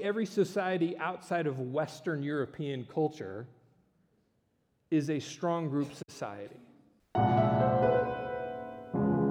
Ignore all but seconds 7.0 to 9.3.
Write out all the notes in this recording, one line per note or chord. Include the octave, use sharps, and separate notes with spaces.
C2 A#2 F3 G#3 F#5
E5
C5
B4
F#1 E2 C#3 F3 G#3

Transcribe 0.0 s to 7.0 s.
every society outside of Western European culture is a strong group society,